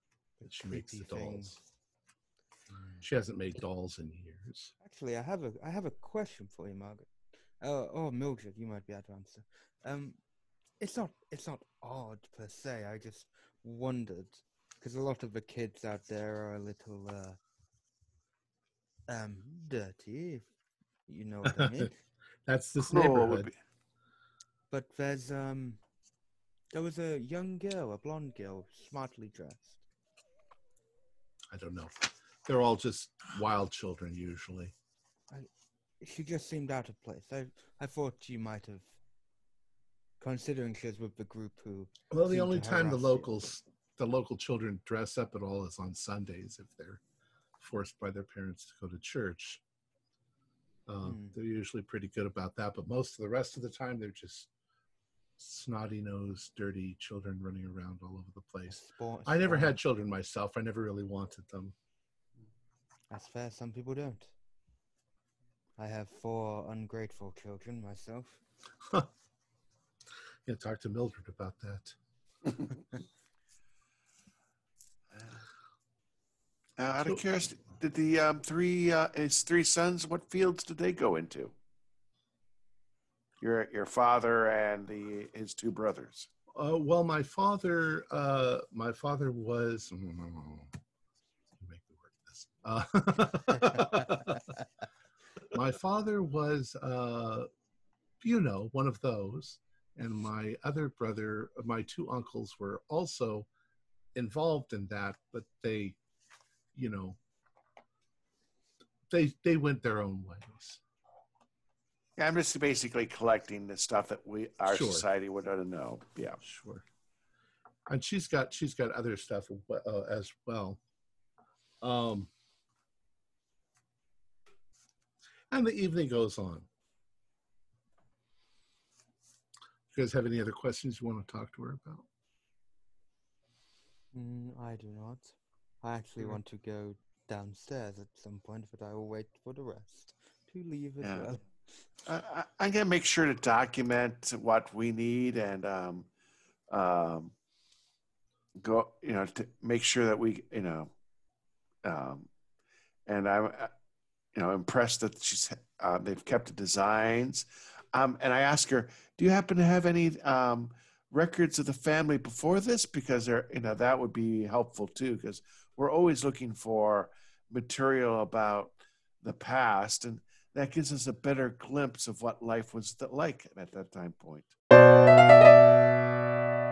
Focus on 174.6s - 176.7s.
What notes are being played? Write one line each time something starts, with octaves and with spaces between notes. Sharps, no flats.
B2 C5 D5
E5
F5
D5 E5
D#5
D5 E5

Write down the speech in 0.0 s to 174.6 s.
that she makes the dolls. things. She hasn't made dolls in years. Actually, I have a I have a question for you, Margaret. Oh, oh, Mildred, you might be able to answer. Um, it's not it's not odd per se. I just wondered because a lot of the kids out there are a little uh, um dirty, if you know what I mean. That's this Cruel neighborhood. be- but there's um, there was a young girl, a blonde girl, smartly dressed. I don't know. They're all just wild children usually. She just seemed out of place. I I thought you might have, considering she was with the group who. Well, the only time the harass you. locals, the local children dress up at all is on Sundays if they're forced by their parents to go to church. Um, Hmm. They're usually pretty good about that, but most of the rest of the time they're just snotty nosed, dirty children running around all over the place. Spawn, I never had children myself. I never really wanted them. That's fair. Some people don't. I have four ungrateful children myself. Yeah, talk to Mildred about that. Uh, out of So- curiosity, did the um, three uh, his three sons? What fields did they go into? Your your father and the his two brothers. Uh, well, my father, uh, my father was. You make me work this. Uh, my father was, uh, you know, one of those, and my other brother, my two uncles were also involved in that, but they, you know, they they went their own ways. Yeah, I'm just basically collecting the stuff that we our Sure. society would know. Yeah. Sure. And she's got she's got other stuff uh, as well. Um, and the evening goes on. You guys have any other questions you want to talk to her about? Mm, I do not. I actually Mhm. want to go downstairs at some point, but I will wait for the rest to leave as Yeah. well. I, I- I'm gonna make sure to document what we need and um, um, go, you know, to make sure that we, you know, um, and I, I- you know, impressed that she's uh, they've kept the designs. Um, and I asked her, "Do you happen to have any um, records of the family before this? Because they're, you know, that would be helpful too. Because we're always looking for material about the past, and that gives us a better glimpse of what life was like at that time point."